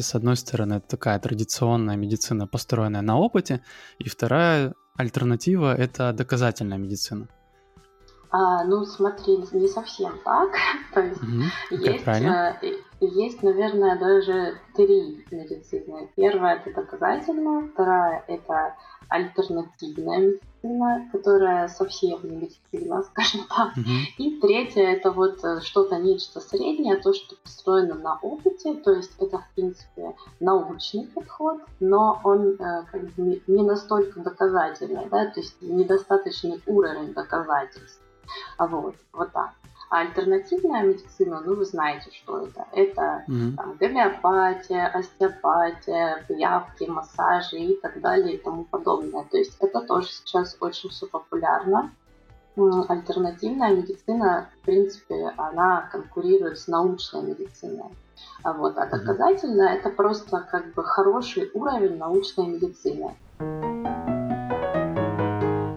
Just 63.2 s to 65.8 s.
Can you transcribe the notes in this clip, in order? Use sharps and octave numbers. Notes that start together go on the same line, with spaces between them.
D#3
A#3 A#5
E2 G5
B2 E5
B3
E2 B4
C#5
E3 D#5
G#2 C#5
G#2 B4
D#3 G#4